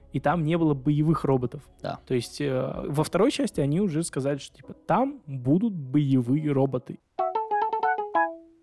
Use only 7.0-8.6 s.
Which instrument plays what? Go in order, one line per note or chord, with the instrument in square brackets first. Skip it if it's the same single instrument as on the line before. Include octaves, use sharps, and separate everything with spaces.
[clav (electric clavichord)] F#4 [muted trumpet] E5
[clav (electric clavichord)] A4
[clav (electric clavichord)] G#4 [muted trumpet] G#5
[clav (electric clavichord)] A4
A4
[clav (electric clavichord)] A4 [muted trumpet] F#5
[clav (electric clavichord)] G#4
[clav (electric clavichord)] E4 [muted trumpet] G#5